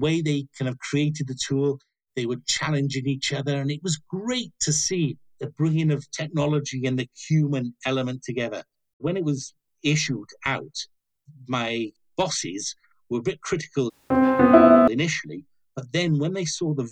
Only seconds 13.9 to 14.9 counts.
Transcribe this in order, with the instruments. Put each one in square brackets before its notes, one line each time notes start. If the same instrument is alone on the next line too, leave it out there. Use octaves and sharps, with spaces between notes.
[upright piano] C4
B3
E4